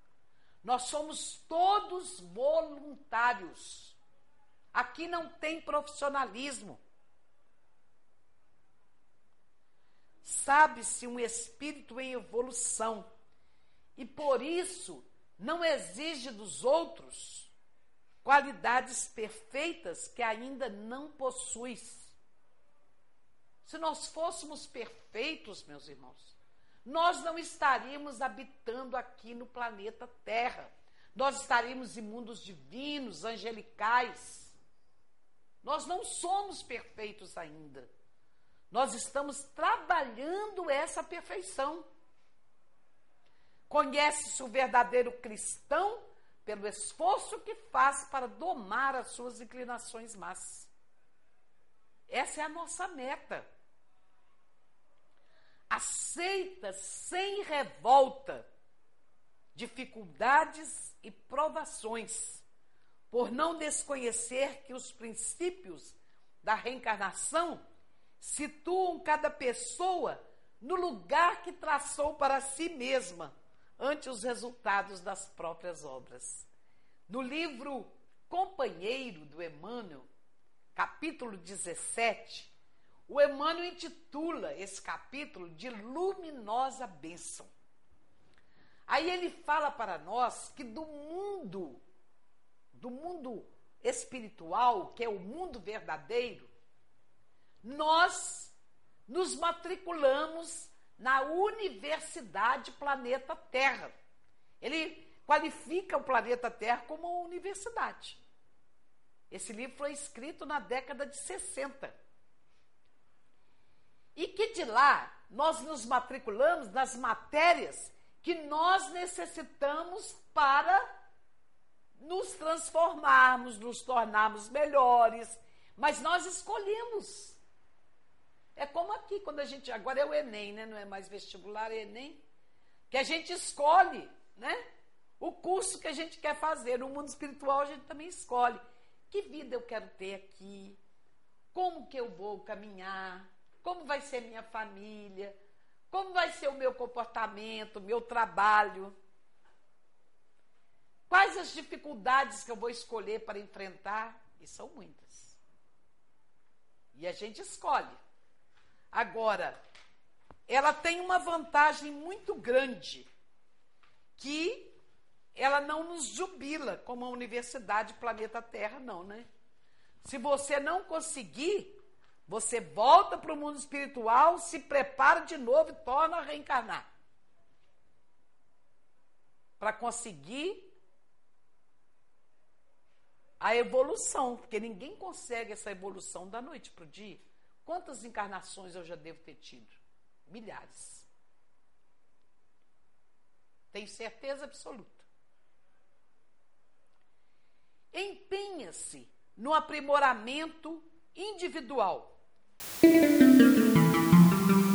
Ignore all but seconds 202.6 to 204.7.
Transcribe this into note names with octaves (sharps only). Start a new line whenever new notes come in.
E4
E4
D4
C4
A#3
A3
E3
E3
F3
G3
G3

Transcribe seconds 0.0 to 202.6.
Nós somos todos voluntários. Aqui não tem profissionalismo. Sabe-se um espírito em evolução e por isso não exige dos outros qualidades perfeitas que ainda não possuis. Se nós fôssemos perfeitos, meus irmãos, nós não estaríamos habitando aqui no planeta Terra. Nós estaríamos em mundos divinos, angelicais. Nós não somos perfeitos ainda. Nós estamos trabalhando essa perfeição. Conhece-se o verdadeiro cristão pelo esforço que faz para domar as suas inclinações más. Essa é a nossa meta. Aceita sem revolta dificuldades e provações, por não desconhecer que os princípios da reencarnação situam cada pessoa no lugar que traçou para si mesma ante os resultados das próprias obras. No livro Companheiro do Emmanuel, capítulo 17, o Emmanuel intitula esse capítulo de Luminosa Bênção. Aí ele fala para nós que do mundo, do mundo espiritual, que é o mundo verdadeiro, nós nos matriculamos na Universidade Planeta Terra. Ele qualifica o planeta Terra como uma universidade. Esse livro foi escrito na década de 60. E que de lá nós nos matriculamos nas matérias que nós necessitamos para nos transformarmos, nos tornarmos melhores, mas nós escolhemos. É como aqui, quando a gente. Agora é o Enem, né? Não é mais vestibular, é Enem. Que a gente escolhe, né? O curso que a gente quer fazer. No mundo espiritual, a gente também escolhe. Que vida eu quero ter aqui? Como que eu vou caminhar? Como vai ser minha família? Como vai ser o meu comportamento, meu trabalho? Quais as dificuldades que eu vou escolher para enfrentar? E são muitas. E a gente escolhe. Agora, ela tem uma vantagem muito grande, que ela não nos jubila como a Universidade Planeta Terra, não, né? Se você não conseguir, você volta para o mundo espiritual, se prepara de novo e torna a reencarnar. Para conseguir a evolução, porque ninguém consegue essa evolução da noite para o dia. Quantas encarnações eu já devo ter tido? Milhares. Tenho certeza absoluta. Empenha-se no aprimoramento individual,